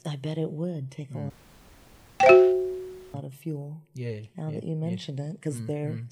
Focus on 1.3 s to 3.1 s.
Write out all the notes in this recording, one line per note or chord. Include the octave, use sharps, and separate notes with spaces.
F#4 C5 E5 G5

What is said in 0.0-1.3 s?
I bet it would take a mm.